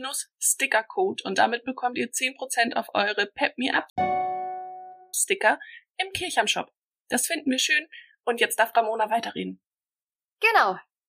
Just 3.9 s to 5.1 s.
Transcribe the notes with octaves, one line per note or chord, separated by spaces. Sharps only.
F#4 D5 F#5